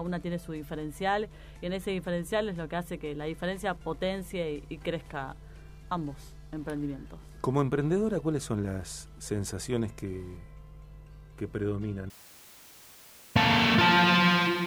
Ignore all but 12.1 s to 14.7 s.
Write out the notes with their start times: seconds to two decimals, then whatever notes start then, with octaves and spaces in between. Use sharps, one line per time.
13.36 A#3 A4
13.79 F4 A5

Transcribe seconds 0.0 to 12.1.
una tiene su diferencial y en ese diferencial es lo que hace que la diferencia potencie y crezca ambos emprendimientos. Como emprendedora, ¿cuáles son las sensaciones que, que predominan